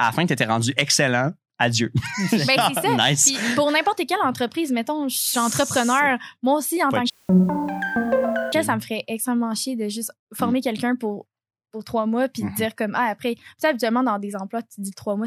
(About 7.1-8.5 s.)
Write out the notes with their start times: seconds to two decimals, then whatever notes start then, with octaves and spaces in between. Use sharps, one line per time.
7.29 F#3
7.49 D4
7.68 G5
7.82 G6
7.96 A#3
8.12 C5
8.24 E5
8.36 F#6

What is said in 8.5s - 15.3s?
tel, ça me ferait extrêmement chier de juste former quelqu'un pour pour trois mois puis Mhm. de dire comme ah après tu sais habituellement dans des emplois tu dis trois mois